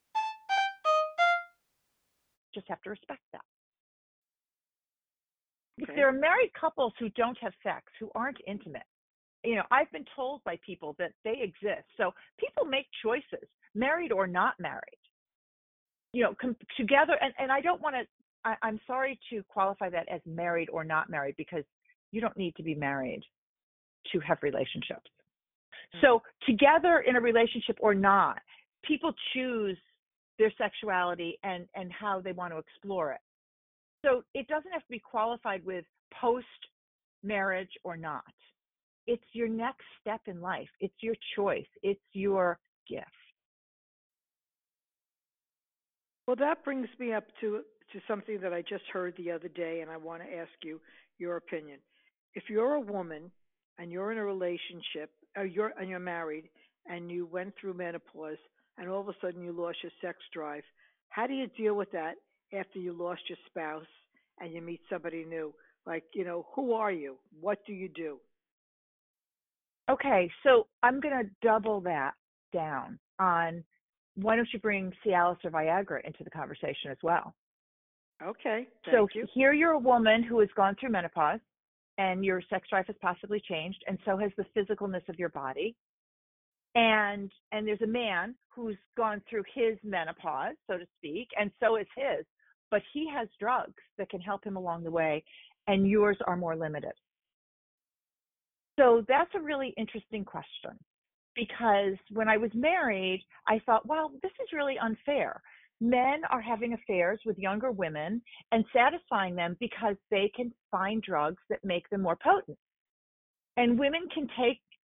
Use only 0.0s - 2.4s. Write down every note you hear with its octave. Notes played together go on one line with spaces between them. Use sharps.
A5
G5
D#5
F5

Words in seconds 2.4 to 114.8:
just have to respect that. Okay. If there are married couples who don't have sex, who aren't intimate, you know, I've been told by people that they exist. So people make choices, married or not married. You know, com- together, and, and I don't want to I'm sorry to qualify that as married or not married because you don't need to be married to have relationships. Mm-hmm. So, together in a relationship or not, people choose their sexuality and, and how they want to explore it. So, it doesn't have to be qualified with post marriage or not. It's your next step in life, it's your choice, it's your gift. Well, that brings me up to to something that I just heard the other day, and I want to ask you your opinion. If you're a woman and you're in a relationship, or you're and you're married, and you went through menopause, and all of a sudden you lost your sex drive, how do you deal with that after you lost your spouse and you meet somebody new? Like, you know, who are you? What do you do? Okay, so I'm going to double that down on why don't you bring Cialis or Viagra into the conversation as well? Okay. so you. here you're a woman who has gone through menopause and your sex drive has possibly changed and so has the physicalness of your body. And and there's a man who's gone through his menopause, so to speak, and so is his, but he has drugs that can help him along the way and yours are more limited. So that's a really interesting question because when I was married, I thought, well, this is really unfair men are having affairs with younger women and satisfying them because they can find drugs that make them more potent. And women can take